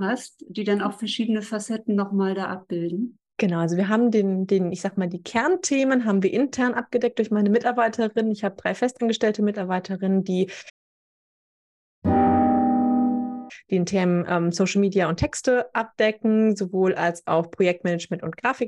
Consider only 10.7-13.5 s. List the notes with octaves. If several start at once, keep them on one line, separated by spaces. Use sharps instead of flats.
G#3 B3 D4 D#4 G4